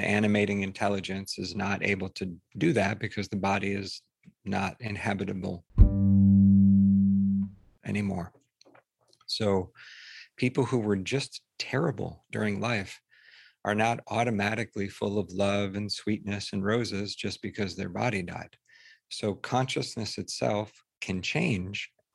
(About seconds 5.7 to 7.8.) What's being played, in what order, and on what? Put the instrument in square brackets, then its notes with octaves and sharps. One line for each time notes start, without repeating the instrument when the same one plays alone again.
[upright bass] G2 G3